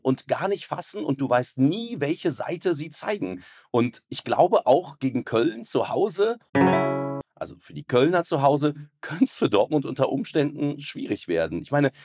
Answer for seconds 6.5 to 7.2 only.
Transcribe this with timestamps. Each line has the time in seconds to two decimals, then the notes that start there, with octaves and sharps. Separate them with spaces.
6.55 C#3
6.61 F#3
6.67 C#4
6.72 E4